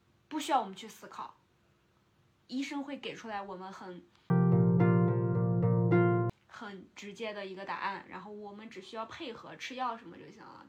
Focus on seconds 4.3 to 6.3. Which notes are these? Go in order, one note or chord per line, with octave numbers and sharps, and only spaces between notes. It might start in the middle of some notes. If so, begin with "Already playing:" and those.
Already playing: C3 F3 G4 A#4
A#2
A#2 F4
F3
A#2
A#2
F3 F4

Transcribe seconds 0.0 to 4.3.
不需要我们去思考，医生会给出来我们很。